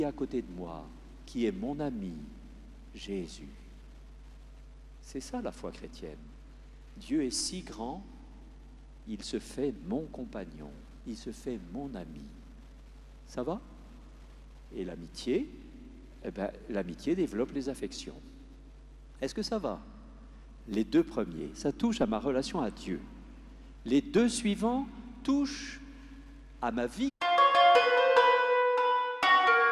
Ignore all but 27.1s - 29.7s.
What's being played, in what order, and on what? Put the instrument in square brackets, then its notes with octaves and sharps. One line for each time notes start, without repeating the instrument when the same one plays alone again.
[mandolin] F4
C#5
F4
B4
C5
B4
B4
F#4
A#3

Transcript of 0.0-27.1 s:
à côté de moi, qui est mon ami, Jésus. C'est ça la foi chrétienne. Dieu est si grand, il se fait mon compagnon, il se fait mon ami. Ça va? Et l'amitié, eh ben, l'amitié développe les affections. Est-ce que ça va? Les deux premiers, ça touche à ma relation à Dieu. Les deux suivants touchent à ma vie